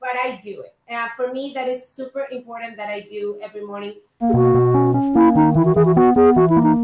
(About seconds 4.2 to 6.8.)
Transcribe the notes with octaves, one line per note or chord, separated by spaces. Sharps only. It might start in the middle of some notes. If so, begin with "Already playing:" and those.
Already playing: A#3
G#4
B2 F#4
B2
C#4
C#4
A#3 E4
D#3 D#4
E3 E4
F#4
E3 G#4
F#4
B3 F#4
B3 G#4
E3 F#4
E4
A#3
D#4